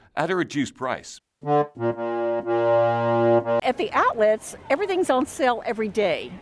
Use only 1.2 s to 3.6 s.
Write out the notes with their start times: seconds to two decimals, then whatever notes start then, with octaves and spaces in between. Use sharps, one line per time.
1.44 D3
1.77 A#2
1.94 A#2
2.43 A#2
3.42 A#2